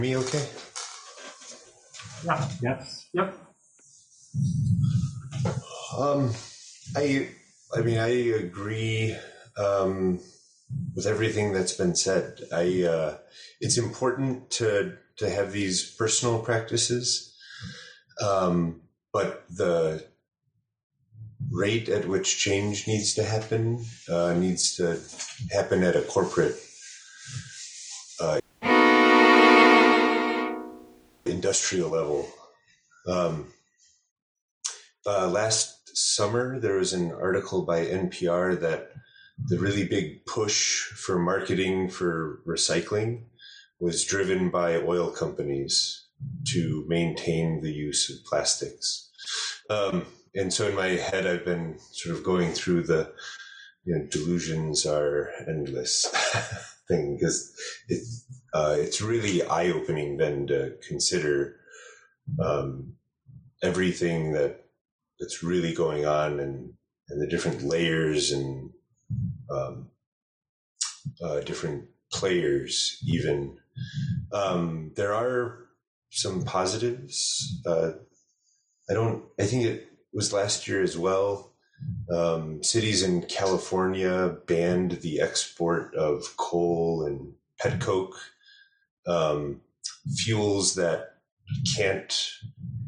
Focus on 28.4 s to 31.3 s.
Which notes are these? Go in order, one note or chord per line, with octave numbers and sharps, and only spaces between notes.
A#3 B3 D#4 F#4 A4 A#4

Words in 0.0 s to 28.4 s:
me okay? Yeah. Yes. Yep. Um, I, I mean, I agree um, with everything that's been said. I, uh, it's important to to have these personal practices, um, but the rate at which change needs to happen uh, needs to happen at a corporate uh,